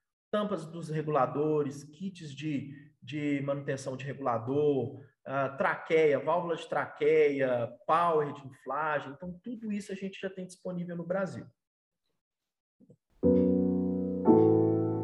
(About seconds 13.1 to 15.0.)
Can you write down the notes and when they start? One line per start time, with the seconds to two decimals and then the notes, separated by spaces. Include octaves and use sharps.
13.23 F#2 F#3 B3
14.25 A2 E3 A3 F#4 A4